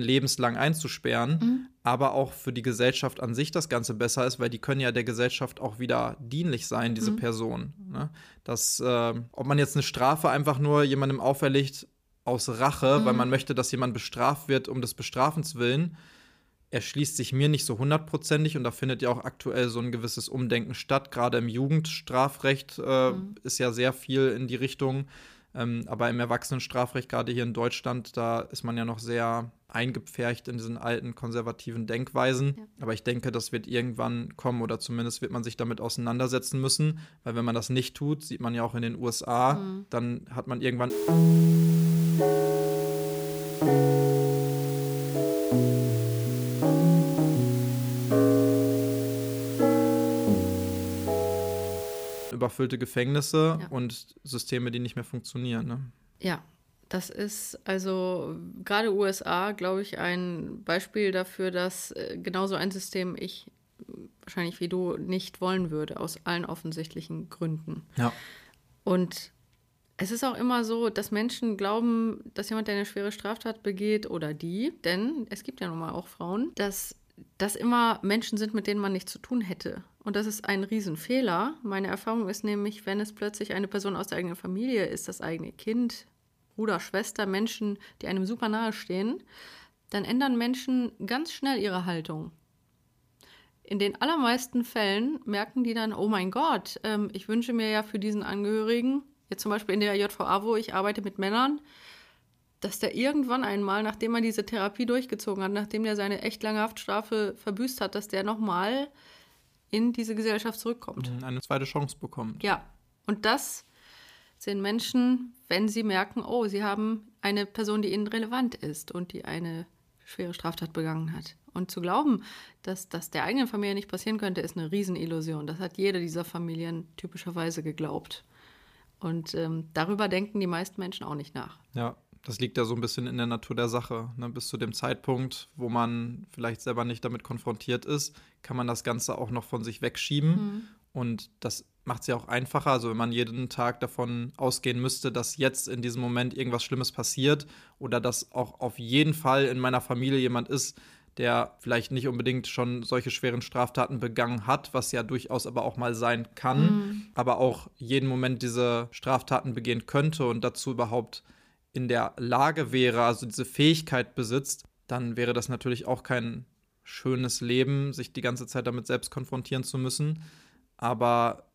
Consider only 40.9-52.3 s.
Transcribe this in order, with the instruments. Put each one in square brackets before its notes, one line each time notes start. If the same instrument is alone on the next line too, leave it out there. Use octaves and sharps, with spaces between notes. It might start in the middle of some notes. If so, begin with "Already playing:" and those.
Already playing: [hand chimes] A#3 E4 G#4
[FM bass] E3
[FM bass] D#3 [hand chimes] E4 G#4 C#5 F#5
[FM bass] D#3
[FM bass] C#3 [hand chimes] E4 G#4 B4 F#5
[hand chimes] D#4 G#4 B4 E5
[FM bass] B2
A#2
B2
[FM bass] D#3 [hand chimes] C#4 F#4 C#5 G#5
[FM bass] E3
D#3
D#3
B2
[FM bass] A#2 [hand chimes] A#3 C#4 G#4 B4 D#5
[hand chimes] B3 D#4 A#4 C#5 G#5
[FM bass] G#2
F#2
[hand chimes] G#4 B4 E5 G#5